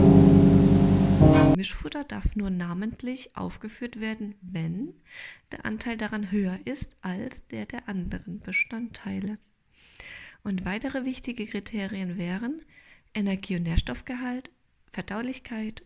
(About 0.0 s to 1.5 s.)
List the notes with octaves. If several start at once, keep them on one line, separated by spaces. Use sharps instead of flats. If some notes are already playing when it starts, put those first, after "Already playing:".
Already playing: G1 F#2 C#3 E3 G3
F#1 F#2 D#3 F#3